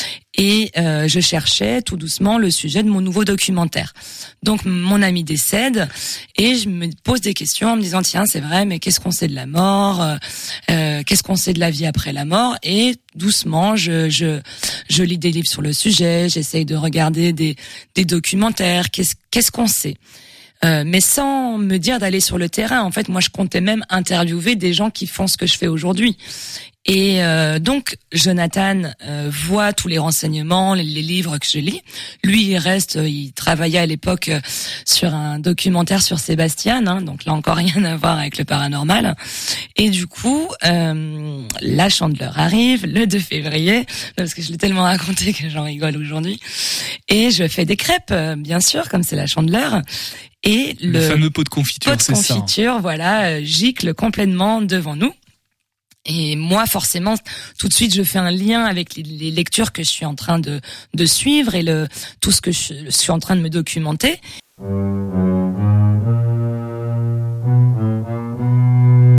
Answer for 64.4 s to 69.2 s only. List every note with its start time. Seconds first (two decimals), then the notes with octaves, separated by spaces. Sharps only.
64.63 G2
65.10 F#2
65.56 G#2
66.03 A#2
67.43 B2
67.75 A2
68.06 A#2
68.37 B2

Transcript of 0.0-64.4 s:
Et euh, je cherchais tout doucement le sujet de mon nouveau documentaire. Donc mon ami décède et je me pose des questions en me disant tiens c'est vrai mais qu'est-ce qu'on sait de la mort euh, euh, Qu'est-ce qu'on sait de la vie après la mort? Et doucement je, je, je lis des livres sur le sujet, j'essaye de regarder des, des documentaires, qu'est-ce qu'est-ce qu'on sait? Euh, mais sans me dire d'aller sur le terrain. En fait, moi, je comptais même interviewer des gens qui font ce que je fais aujourd'hui. Et euh, donc, Jonathan euh, voit tous les renseignements, les, les, livres que je lis. Lui, il reste, euh, il travaillait à l'époque euh, sur un documentaire sur Sébastien, hein, donc là encore rien à voir avec le paranormal. Et du coup, euh, la chandeleur arrive le 2 février, parce que je l'ai tellement raconté que j'en rigole aujourd'hui. Et je fais des crêpes, bien sûr, comme c'est la chandeleur et le, le, fameux pot de confiture, pot de confiture, ça. voilà, gicle complètement devant nous. Et moi, forcément, tout de suite, je fais un lien avec les, lectures que je suis en train de, de suivre et le tout ce que je suis en train de me documenter.